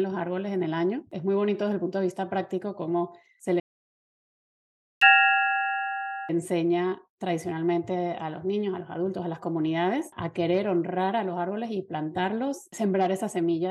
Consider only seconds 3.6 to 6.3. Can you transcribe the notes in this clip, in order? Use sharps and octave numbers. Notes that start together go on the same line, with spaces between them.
G5 F6 G#6 A#6 E7 F7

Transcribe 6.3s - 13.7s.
enseña tradicionalmente a los niños, a los adultos, a las comunidades, a querer honrar a los árboles y plantarlos, sembrar esa semilla